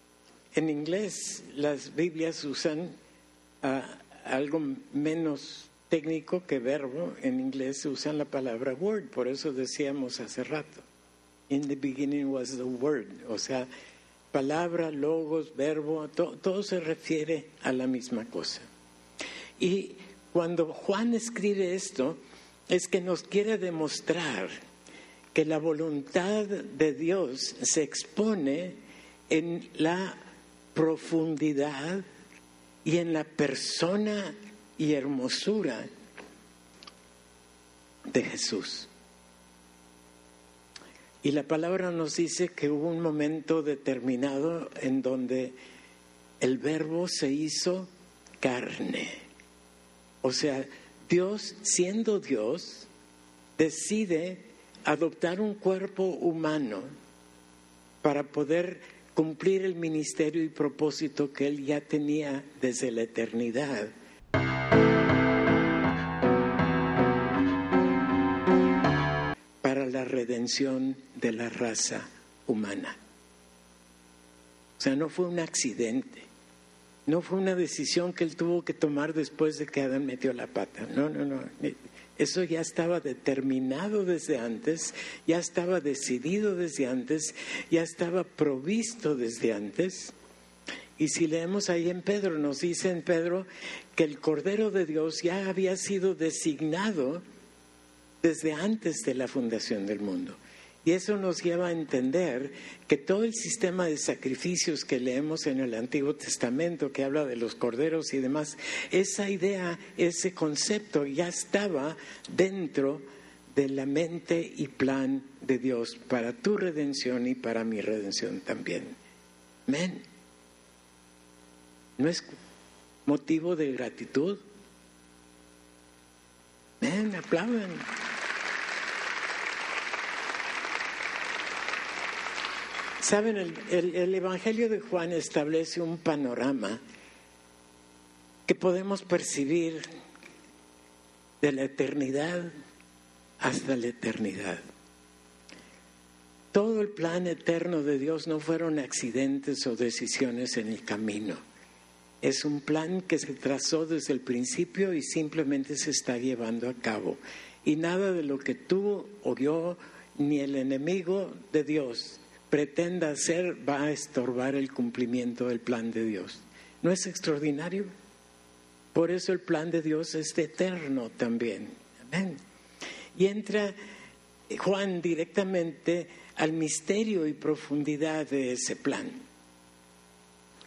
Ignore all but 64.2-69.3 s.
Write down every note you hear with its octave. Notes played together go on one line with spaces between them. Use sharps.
C2
C3 E3 A3
C2
C3 E3 A3
E2
C3 F#3 B3
E2
C3 F#3 B3
F#2
F#3 C4
F#2
F#3 C4
D2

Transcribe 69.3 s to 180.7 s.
para la redención de la raza humana. O sea, no fue un accidente, no fue una decisión que Él tuvo que tomar después de que Adán metió la pata. No, no, no. Eso ya estaba determinado desde antes, ya estaba decidido desde antes, ya estaba provisto desde antes. Y si leemos ahí en Pedro, nos dice en Pedro que el Cordero de Dios ya había sido designado desde antes de la fundación del mundo. Y eso nos lleva a entender que todo el sistema de sacrificios que leemos en el Antiguo Testamento, que habla de los corderos y demás, esa idea, ese concepto ya estaba dentro de la mente y plan de Dios para tu redención y para mi redención también. Amén. ¿No es motivo de gratitud? Amén, aplaudan. Saben, el, Evangelio de Juan establece un panorama que podemos percibir de la eternidad hasta la eternidad. Todo el plan eterno de Dios no fueron accidentes o decisiones en el camino. Es un plan que se trazó desde el principio y simplemente se está llevando a cabo. Y nada de lo que tú o yo ni el enemigo de Dios pretenda hacer va a estorbar el cumplimiento del plan de Dios. ¿No es extraordinario? Por eso el plan de Dios es eterno también. Amén. Y entra Juan directamente al misterio y profundidad de ese plan.